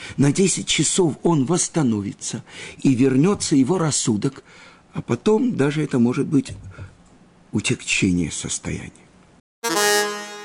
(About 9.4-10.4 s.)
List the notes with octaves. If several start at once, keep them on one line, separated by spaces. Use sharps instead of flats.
A#3
E3
G#3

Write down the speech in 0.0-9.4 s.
На 10 часов он восстановится и вернется его рассудок, а потом даже это может быть утекчение состояния.